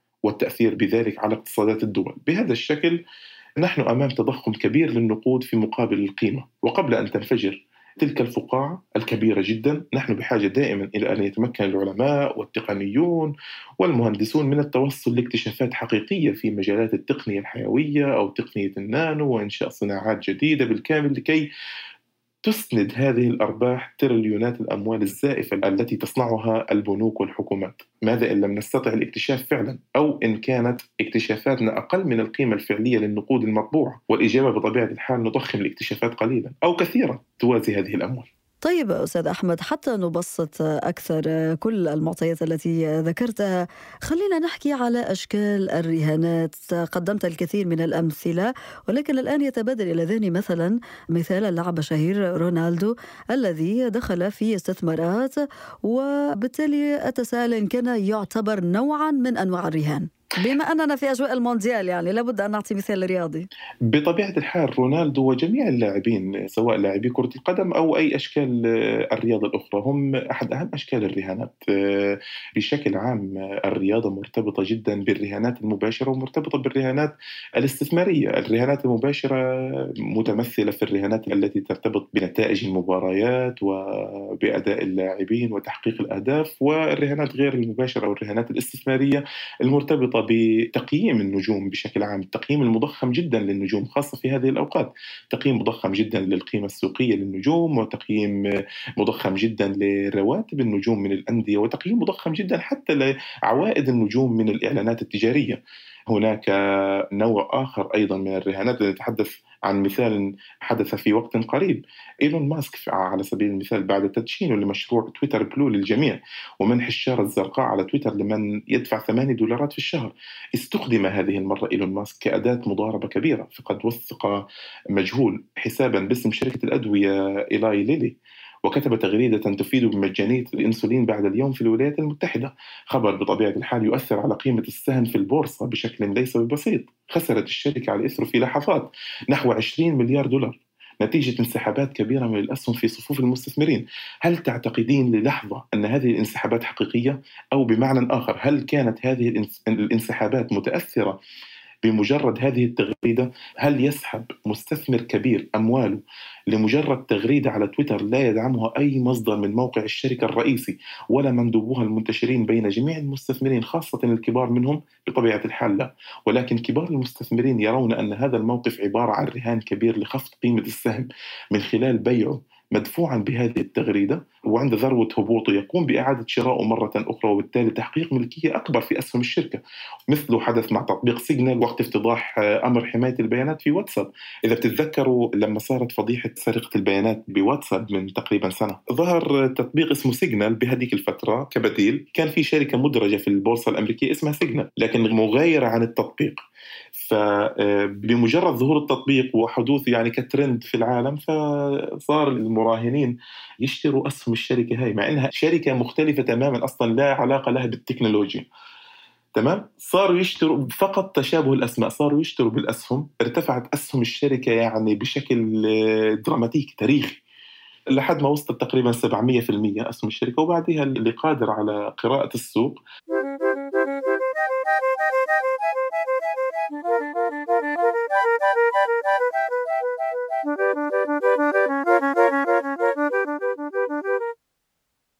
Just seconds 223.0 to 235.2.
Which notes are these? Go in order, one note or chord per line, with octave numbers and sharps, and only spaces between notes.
E4 G4 C5
C#4
E4 G4 C5
C#4
E4 G4 C5
C#4
E4 G4 C5
C5
D#5 G5
C5
D#5 G5
C5
D#5 G5
C5
D#5 G5
C5
E5 G#5
C5
E5 G#5
C5
E5 G#5
C5
E5 G#5
D4
F4 A#4
D4
F4 A#4
D4
F4 A#4
D4
F4 A#4
A#4
D5 G5 B5
A#4
D5 G5 B5
A#4
D5 G5 B5
A#4
D5 G5 B5
B4
E5 G5
B4
E5 G5
B4
E5 G5
B4
E5 G5
D4
G4 B4 D5
D4
G4 B4 D5
D4
G4 B4 D5
D4
G4 B4 D5
C#4
F4 A#4 C#5
C#4
F4 A#4 C#5
C#4
F4 A#4 C#5
C#4
F4 A#4 C#5
D4
G4 B4
D4
G4 B4
D4
G4 B4
D4
G4 B4
A#4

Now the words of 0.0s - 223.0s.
والتأثير بذلك على اقتصادات الدول. بهذا الشكل نحن أمام تضخم كبير للنقود في مقابل القيمة وقبل أن تنفجر تلك الفقاعة الكبيرة جدا. نحن بحاجة دائما إلى أن يتمكن العلماء والتقنيون والمهندسون من التوصل لاكتشافات حقيقية في مجالات التقنية الحيوية أو تقنية النانو وإنشاء صناعات جديدة بالكامل لكي تسند هذه الأرباح تريليونات الأموال الزائفة التي تصنعها البنوك والحكومات، ماذا إن لم نستطع الاكتشاف فعلا؟ أو إن كانت اكتشافاتنا أقل من القيمة الفعلية للنقود المطبوعة، والإجابة بطبيعة الحال نضخم الاكتشافات قليلا أو كثيرا توازي هذه الأموال. طيب أستاذ أحمد حتى نبسط أكثر كل المعطيات التي ذكرتها. خلينا نحكي على أشكال الرهانات. قدمت الكثير من الأمثلة ولكن الآن يتبادر إلى ذهني مثلا مثال اللاعب الشهير رونالدو الذي دخل في استثمارات وبالتالي أتساءل إن كان يعتبر نوعا من أنواع الرهان. بما أننا في أجواء المونديال يعني لابد أن نعطي مثال رياضي. بطبيعة الحال رونالدو وجميع اللاعبين سواء لاعبي كرة القدم أو أي أشكال الرياضة الأخرى هم أحد أهم أشكال الرهانات. بشكل عام الرياضة مرتبطة جدا بالرهانات المباشرة ومرتبطة بالرهانات الاستثمارية. الرهانات المباشرة متمثلة في الرهانات التي ترتبط بنتائج المباريات وبأداء اللاعبين وتحقيق الأهداف والرهانات غير المباشرة أو الرهانات الاستثماريه بتقييم النجوم بشكل عام التقييم المضخم جدا للنجوم خاصة في هذه الأوقات. تقييم مضخم جدا للقيمة السوقية للنجوم وتقييم مضخم جدا لرواتب النجوم من الأندية وتقييم مضخم جدا حتى لعوائد النجوم من الإعلانات التجارية. هناك نوع آخر أيضا من الرهانات نتحدث عن مثال حدث في وقت قريب. إيلون ماسك على سبيل المثال بعد تدشينه لمشروع تويتر بلو للجميع ومنح الشارة الزرقاء على تويتر لمن يدفع 8 دولارات في الشهر. استخدم هذه المرة إيلون ماسك كأداة مضاربة كبيرة فقد وثق مجهول حسابا باسم شركة الأدوية إيلاي ليلي. وكتب تغريدة تفيد بمجانية الإنسولين بعد اليوم في الولايات المتحدة. خبر بطبيعة الحال يؤثر على قيمة السهم في البورصة بشكل ليس ببسيط خسرت الشركة على إثره في لحظات نحو 20 مليار دولار. نتيجة انسحابات كبيرة من الأسهم في صفوف المستثمرين. هل تعتقدين للحظة أن هذه الانسحابات حقيقية؟ أو بمعنى آخر هل كانت هذه الانسحابات متأثرة بمجرد هذه التغريدة هل يسحب مستثمر كبير أمواله لمجرد تغريدة على تويتر لا يدعمها أي مصدر من موقع الشركة الرئيسي ولا مندوبوها المنتشرين بين جميع المستثمرين خاصة الكبار منهم؟ بطبيعة الحال لا ولكن كبار المستثمرين يرون أن هذا الموقف عبارة عن رهان كبير لخفض قيمة السهم من خلال بيعه مدفوعا بهذه التغريدة وعند ذروة هبوطه يقوم بإعادة شرائه مرة أخرى وبالتالي تحقيق ملكية أكبر في أسهم الشركة. مثله حدث مع تطبيق سيجنال وقت افتضاح أمر حماية البيانات في واتساب. إذا بتتذكروا لما صارت فضيحة سرقة البيانات بواتساب من تقريبا سنة ظهر تطبيق اسمه سيجنال بهذيك الفترة كبديل. كان في شركة مدرجة في البورصة الأمريكية اسمها سيجنال لكن مغايرة عن التطبيق. فبمجرد ظهور التطبيق وحدوث يعني كترند في العالم فصار المراهنين يشتروا أسهم الشركة هاي مع إنها شركة مختلفة تماما أصلا لا علاقة لها بالتكنولوجيا. تمام؟ صاروا يشتروا فقط تشابه الأسماء صاروا يشتروا بالأسهم ارتفعت أسهم الشركة يعني بشكل دراماتيكي تاريخي. لحد ما وصلت تقريبا 700% أسهم الشركة وبعدها اللي قادر على قراءة السوق